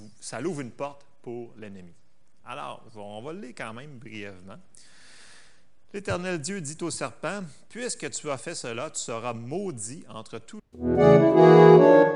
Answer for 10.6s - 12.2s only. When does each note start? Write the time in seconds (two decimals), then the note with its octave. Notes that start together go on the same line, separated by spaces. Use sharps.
10.75 E2 B2
10.97 C#3 E3 A3 G#4 D5 F#5
11.19 E4
11.33 E3 A#3 E4 F#4 G#4
11.78 D#3 F3 D4 C#5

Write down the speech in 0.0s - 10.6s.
ça l'ouvre une porte pour l'ennemi. Alors, on va le lire quand même brièvement. L'Éternel Dieu dit au serpent, Puisque tu as fait cela, tu seras maudit entre tout